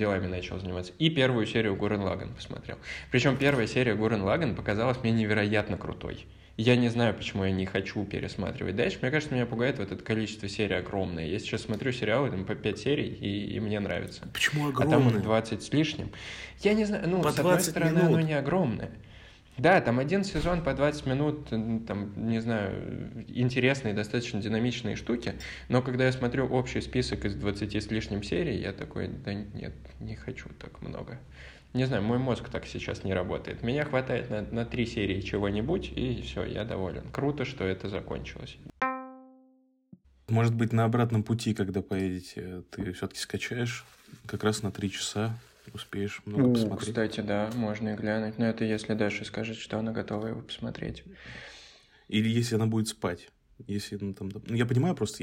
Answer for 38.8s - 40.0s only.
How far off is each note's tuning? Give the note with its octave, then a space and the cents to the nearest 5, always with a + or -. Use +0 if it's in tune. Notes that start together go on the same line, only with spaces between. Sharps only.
C4 -10